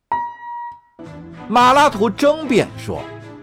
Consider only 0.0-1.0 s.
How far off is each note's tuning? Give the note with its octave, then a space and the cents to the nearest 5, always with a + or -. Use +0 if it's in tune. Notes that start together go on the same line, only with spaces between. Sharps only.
A#5 +35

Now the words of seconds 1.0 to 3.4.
马拉图争辩说